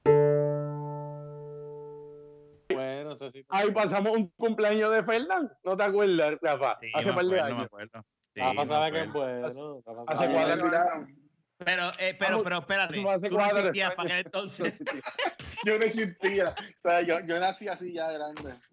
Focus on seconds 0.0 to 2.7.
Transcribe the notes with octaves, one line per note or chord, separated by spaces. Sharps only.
D3 A4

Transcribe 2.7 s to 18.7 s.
es bueno, Ahí pasamos un cumpleaños de Fernán. ¿No te acuerdas, Rafa? Sí, Hace par de acuerdo, me años. acuerdo. Sí, Rafa me sabe que es acuerdo. bueno. Rafa Hace cuatro- invitaron. Pero, eh, pero, pero espérate, eso tú no existías años. para aquel entonces. Yo no existía. O sea, yo, yo nací así ya grande.